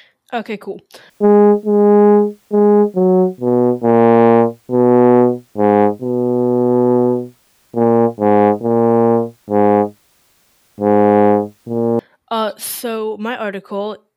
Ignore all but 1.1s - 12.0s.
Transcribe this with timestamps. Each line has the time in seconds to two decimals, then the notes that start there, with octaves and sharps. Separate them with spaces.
1.22 G#3
1.66 G#3
2.52 G#3
2.96 F#3
3.41 B2
3.84 A#2
4.71 B2
5.58 G#2
6.02 B2
7.75 A#2
8.20 G#2
8.63 A#2
9.50 G#2
10.81 G#2
11.68 A#2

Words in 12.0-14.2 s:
Uh, so my article,